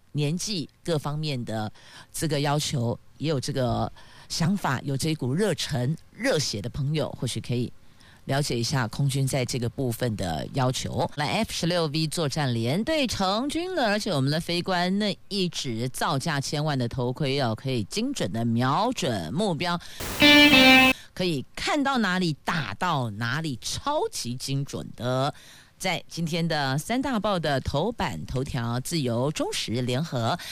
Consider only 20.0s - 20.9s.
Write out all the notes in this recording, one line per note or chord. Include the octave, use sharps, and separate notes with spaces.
D4
C4